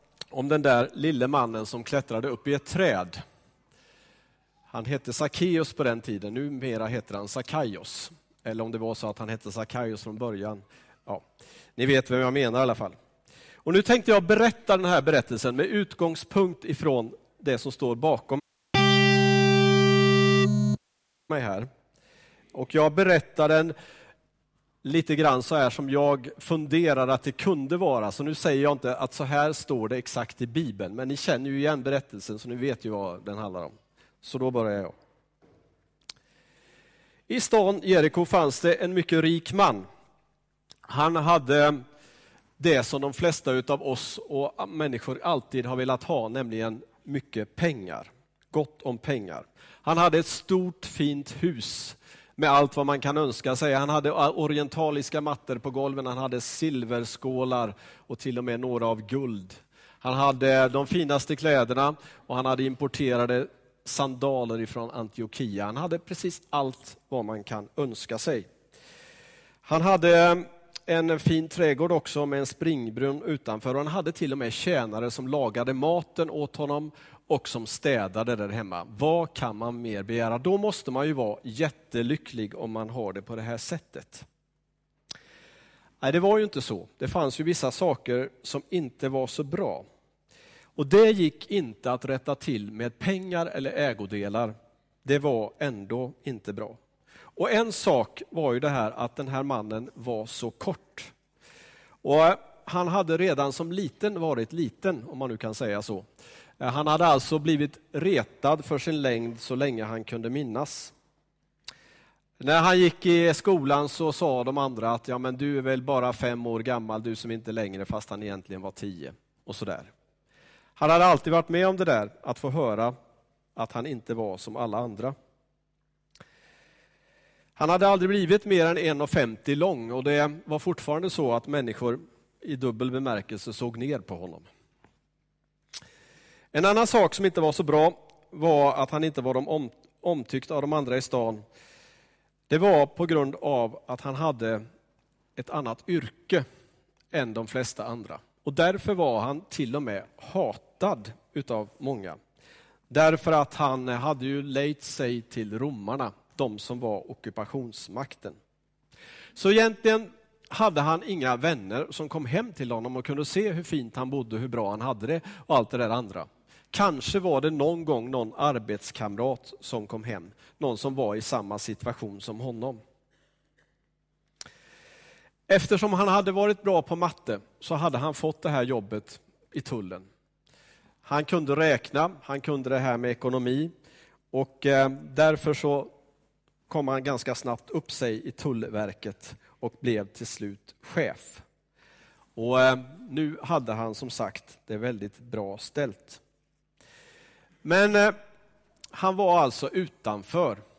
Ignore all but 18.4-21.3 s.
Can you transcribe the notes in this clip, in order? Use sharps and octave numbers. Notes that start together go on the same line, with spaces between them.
C3 G#3 G4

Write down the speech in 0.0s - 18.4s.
om den där lille mannen som klättrade upp i ett träd. Han hette Sackeus på den tiden, numera heter han Sackaios. Eller om det var så att han hette Sackaios från början. Ja, ni vet vem jag menar i alla fall. Och nu tänkte jag berätta den här berättelsen med utgångspunkt ifrån det som står bakom